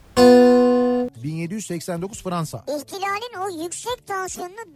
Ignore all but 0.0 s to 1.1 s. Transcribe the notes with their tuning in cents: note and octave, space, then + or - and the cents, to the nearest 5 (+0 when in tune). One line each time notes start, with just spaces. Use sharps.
B3 +0 F4 +5 B4 +0